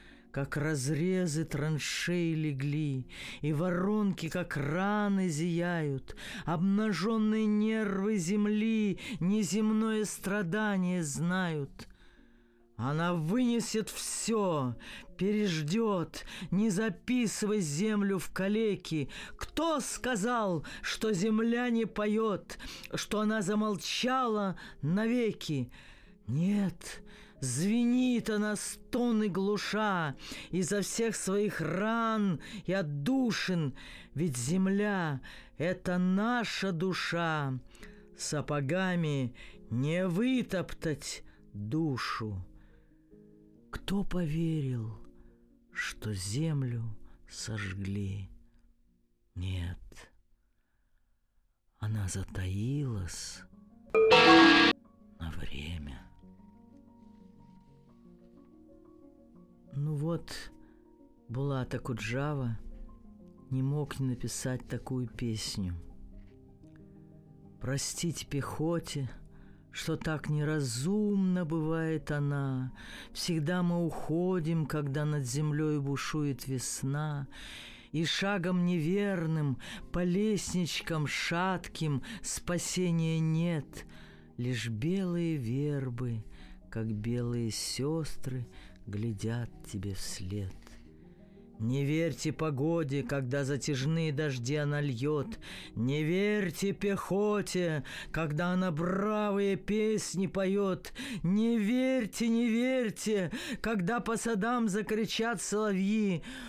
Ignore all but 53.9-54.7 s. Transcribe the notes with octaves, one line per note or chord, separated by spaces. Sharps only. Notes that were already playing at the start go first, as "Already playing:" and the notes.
A4
E3 A#3 B4 F#5 A#5
E4 F#5 C#6
D4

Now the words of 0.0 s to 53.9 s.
как разрезы траншей легли, И воронки, как раны, зияют, Обнаженные нервы земли Неземное страдание знают. Она вынесет все, переждет, не записывай землю в калеки. Кто сказал, что земля не поет, что она замолчала навеки? Нет, Звенит она стоны глуша Изо всех своих ран и отдушин, Ведь земля— это наша душа, Сапогами не вытоптать душу. Кто поверил, что землю сожгли? Нет, она затаилась